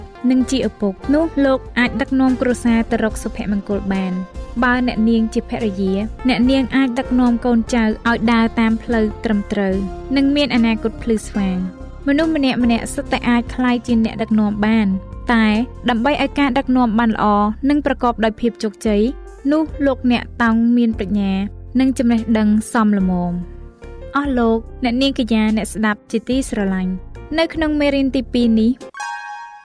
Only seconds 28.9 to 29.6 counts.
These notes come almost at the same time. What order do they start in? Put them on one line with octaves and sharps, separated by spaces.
C#6 G6 G#5 A#5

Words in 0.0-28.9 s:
និងជាឪពុកនោះលោកអាចដឹកនាំគ្រួសារទៅរកសុភមង្គលបានបើអ្នកនាងជាភរិយាអ្នកនាងអាចដឹកនាំកូនចៅឲ្យដើរតាមផ្លូវត្រឹមត្រូវនិងមានអនាគតភ្លឺស្វាងមនុស្សម្នាក់ម្នាក់សុទ្ធតែអាចក្លាយជាអ្នកដឹកនាំបានតែដើម្បីឲ្យការដឹកនាំបានល្អនិងប្រកបដោយភាពជោគជ័យនោះលោកអ្នកតោងមានប្រាជ្ញានិងចំណេះដឹងសមល្មមអស់លោកអ្នកនាងកញ្ញាអ្នកស្ដាប់ជាទីស្រឡាញ់ នៅក្នុងមេរៀនទី2នេះ